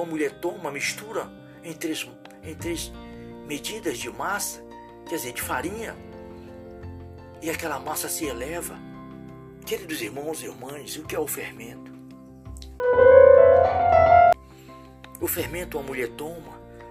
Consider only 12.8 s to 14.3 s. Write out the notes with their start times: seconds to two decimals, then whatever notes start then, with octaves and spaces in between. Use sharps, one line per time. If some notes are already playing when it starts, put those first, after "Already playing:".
Already playing: B4
12.93 B4
12.98 C5
13.11 C#5
13.24 D5
13.38 E5
13.52 F5
13.65 F#5
13.79 F5
13.92 E5
14.06 F5